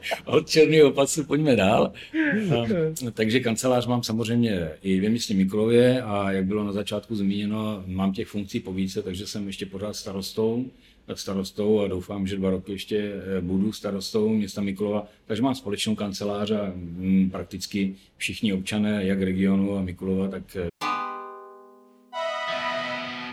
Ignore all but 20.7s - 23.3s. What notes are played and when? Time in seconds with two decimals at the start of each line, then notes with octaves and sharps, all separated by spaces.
20.81 G#3 B3 G4
22.12 D#5 E5 F#5 B5
22.48 B2 F3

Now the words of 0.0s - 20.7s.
od černého pasu pojďme dál. A, takže kancelář mám samozřejmě i ve městě Mikulově a jak bylo na začátku zmíněno, mám těch funkcí po více, takže jsem ještě pořád starostou starostou a doufám, že dva roky ještě eh, budu starostou města Mikulova. Takže mám společnou kancelář a mm, prakticky všichni občané, jak regionu a Mikulova, tak eh,